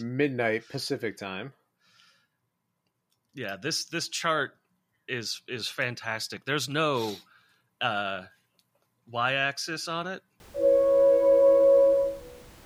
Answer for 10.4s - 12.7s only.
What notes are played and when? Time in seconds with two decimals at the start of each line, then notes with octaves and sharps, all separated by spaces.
10.56 E4 B4 C#5